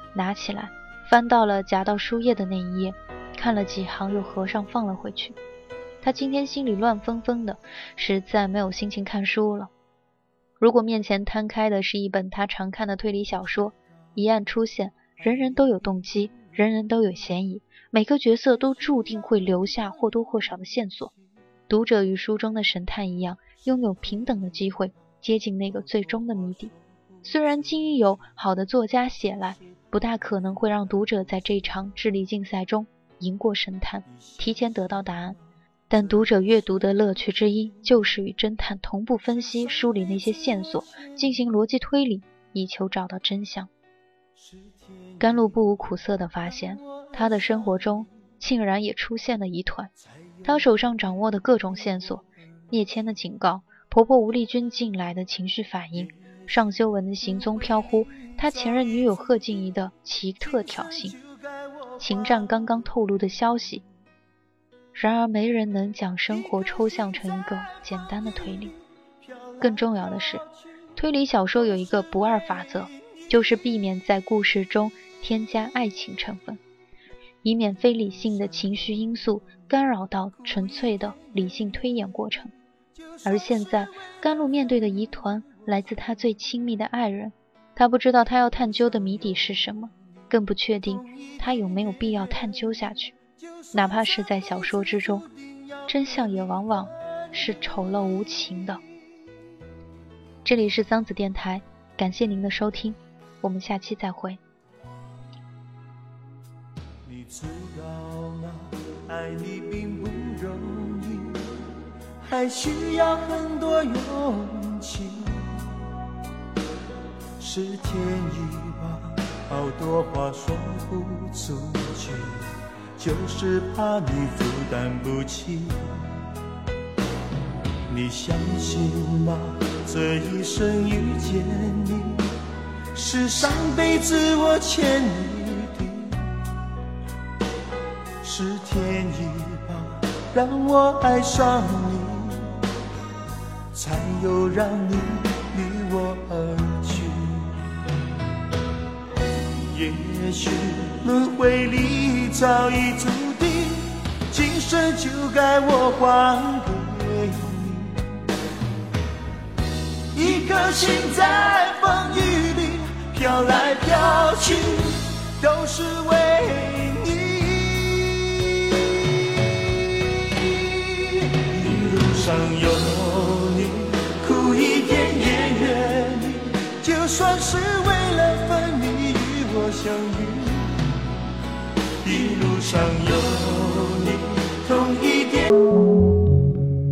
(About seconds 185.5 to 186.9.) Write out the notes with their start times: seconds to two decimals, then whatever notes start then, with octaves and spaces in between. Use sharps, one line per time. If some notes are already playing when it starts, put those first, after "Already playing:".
Already playing: A3 G#4
185.71 F#3
185.99 F2
186.27 C#3
186.55 C#3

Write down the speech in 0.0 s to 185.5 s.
拿起来，翻到了夹到书页的那一页，看了几行，又合上放了回去。他今天心里乱纷纷的，实在没有心情看书了。如果面前摊开的是一本他常看的推理小说，一案出现，人人都有动机，人人都有嫌疑，每个角色都注定会留下或多或少的线索。读者与书中的神探一样，拥有平等的机会接近那个最终的谜底。虽然经由好的作家写来，不大可能会让读者在这场智力竞赛中赢过神探，提前得到答案，但读者阅读的乐趣之一，就是与侦探同步分析、梳理那些线索，进行逻辑推理，以求找到真相。甘露不无苦涩地发现，他的生活中竟然也出现了疑团。他手上掌握的各种线索，聂谦的警告，婆婆吴丽君进来的情绪反应，尚修文的行踪飘忽，他前任女友贺静怡的奇特挑衅，秦战刚刚透露的消息。然而，没人能将生活抽象成一个简单的推理。更重要的是，推理小说有一个不二法则，就是避免在故事中添加爱情成分，以免非理性的情绪因素干扰到纯粹的理性推演过程。而现在，甘露面对的疑团来自他最亲密的爱人，他不知道他要探究的谜底是什么，更不确定他有没有必要探究下去。哪怕是在小说之中，真相也往往是丑陋无情的。这里是桑子电台，感谢您的收听，我们下期再会。你知道吗？爱你并不容易，还需要很多勇气。是天意吧，好多话说不出去。就是怕你负担不起，你相信吗？这一生遇见你，是上辈子我欠你的，是天意吧，让我爱上你，才有让你离我而去。也许轮回里早已注定，今生就该我还给你。一颗心在风雨里飘来飘去，都是为你。一路上有你，苦一点也愿意，就算是为了分离与。我相遇，一路上有你，痛一点